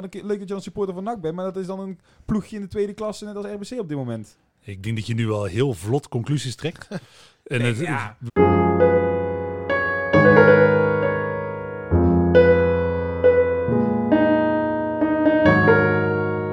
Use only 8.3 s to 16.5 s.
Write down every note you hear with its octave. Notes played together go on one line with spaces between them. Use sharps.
F#2 F3 G#3 G#4
B4
C#5
G#2 D#3 G#3 C#5
B4
A#4
B4
C#5
F2 F3 G#3
B4
B4
A#2 G#3
D#4
D#4
D#4
G#2 D#3 F#3 C#5
A#4